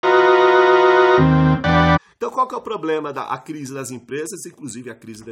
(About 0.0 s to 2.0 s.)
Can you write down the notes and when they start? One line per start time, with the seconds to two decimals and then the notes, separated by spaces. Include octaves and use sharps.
0.03 F4 F#4 B4 D#5 A#5
1.17 D#2 C4
1.64 E2 D4 D5 F#5 G5 B5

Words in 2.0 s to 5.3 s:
Então, qual que é o problema da a crise das empresas, inclusive a crise da